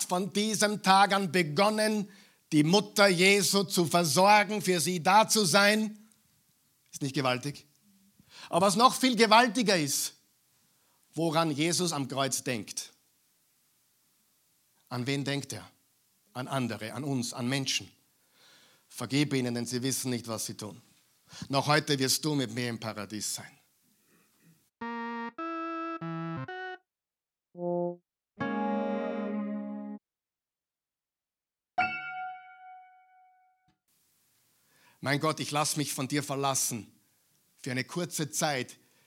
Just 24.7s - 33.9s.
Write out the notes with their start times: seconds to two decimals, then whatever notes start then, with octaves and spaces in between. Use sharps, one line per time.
24.81 A#3
25.38 E4
26.01 E3
26.37 C3
26.48 F#4
27.57 F3
28.40 G#3 A#3 C#4
31.78 F#5 F6 C#7 E7